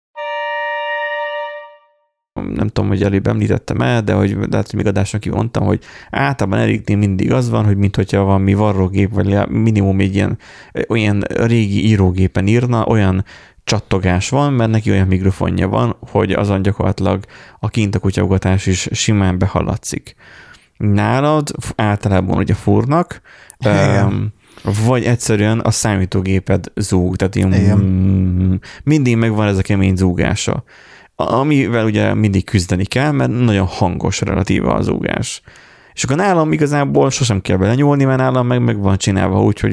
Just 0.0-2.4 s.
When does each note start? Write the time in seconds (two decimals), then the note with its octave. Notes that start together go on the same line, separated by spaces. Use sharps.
0.18 D5 A#5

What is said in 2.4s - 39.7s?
nem tudom, hogy előbb említettem el, de hogy lehet, hogy még adásnak kimondtam, hogy általában Eriknél mindig az van, hogy mint hogyha valami varrógép, vagy minimum egy ilyen olyan régi írógépen írna, olyan csattogás van, mert neki olyan mikrofonja van, hogy azon gyakorlatilag a kint a kutyaugatás is simán behallatszik. Nálad általában ugye fúrnak, öm, vagy egyszerűen a számítógéped zúg, tehát ilyen Igen. mm, mindig megvan ez a kemény zúgása, amivel ugye mindig küzdeni kell, mert nagyon hangos relatíva a zúgás. És akkor nálam igazából sosem kell belenyúlni, mert nálam meg, meg van csinálva úgy, hogy